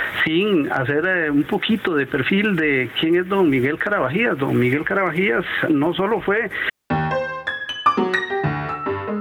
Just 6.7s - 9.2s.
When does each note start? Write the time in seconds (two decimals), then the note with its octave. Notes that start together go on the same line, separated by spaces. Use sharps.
6.90 D#2
7.11 C5
7.47 G#6
7.69 F#7
7.86 D6
7.97 F#3
8.14 A#6
8.30 G4
8.44 D2
8.69 E6
8.86 G2
9.07 G#3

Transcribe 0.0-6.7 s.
sin hacer un poquito de perfil de quién es don Miguel Carabajías. Don Miguel Carabajías no solo fue